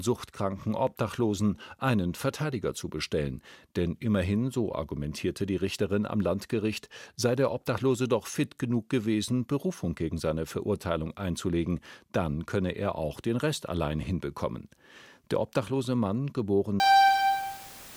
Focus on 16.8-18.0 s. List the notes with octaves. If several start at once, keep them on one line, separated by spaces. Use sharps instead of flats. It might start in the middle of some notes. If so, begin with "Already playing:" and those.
Already playing: G5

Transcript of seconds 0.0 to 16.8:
suchtkranken Obdachlosen, einen Verteidiger zu bestellen. Denn immerhin, so argumentierte die Richterin am Landgericht, sei der Obdachlose doch fit genug gewesen, Berufung gegen seine Verurteilung einzulegen. Dann könne er auch den Rest allein hinbekommen. Der obdachlose Mann, geboren